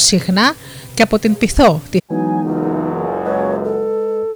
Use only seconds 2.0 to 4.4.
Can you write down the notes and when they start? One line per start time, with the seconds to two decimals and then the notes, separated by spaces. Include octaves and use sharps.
2.10 E3 F#3 G#3 B3 D#4 G#5
2.42 F#1 C#2 F#2
3.26 G#3 B4 C#5 D#5
3.65 A4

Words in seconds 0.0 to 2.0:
συχνά και από την Πυθό, τη